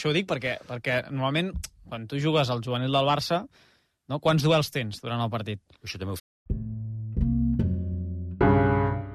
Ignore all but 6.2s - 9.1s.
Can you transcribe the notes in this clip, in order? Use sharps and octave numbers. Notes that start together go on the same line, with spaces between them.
A2
C2 A#3
F2 F#3
B1 G2 C#3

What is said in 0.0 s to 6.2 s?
això ho dic, perquè, perquè normalment quan tu jugues al juvenil del Barça, no, quants duels tens durant el partit? Això també ho